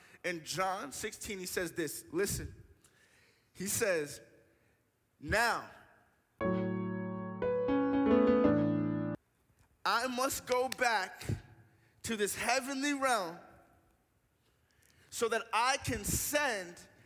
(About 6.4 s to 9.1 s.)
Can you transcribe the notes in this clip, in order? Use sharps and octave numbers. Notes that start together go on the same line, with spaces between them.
A2 F#3 C#5
B4
C#4
C#4
A3
B3
B3
A2 E3 D4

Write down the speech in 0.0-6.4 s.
in John 16, he says this. Listen. He says, Now,